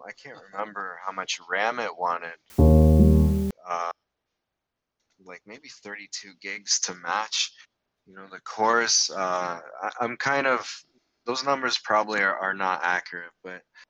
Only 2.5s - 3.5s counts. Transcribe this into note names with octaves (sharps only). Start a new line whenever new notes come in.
D#2
G3